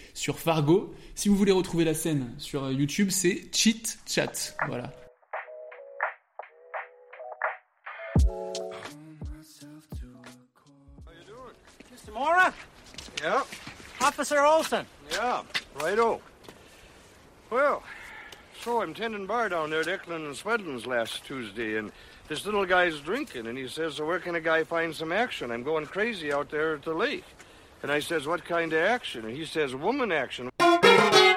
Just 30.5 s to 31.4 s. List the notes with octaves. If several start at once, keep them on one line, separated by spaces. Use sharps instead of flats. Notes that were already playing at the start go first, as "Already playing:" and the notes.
E4
F#3 A4 A#4
G3
G#3 F#4 G#4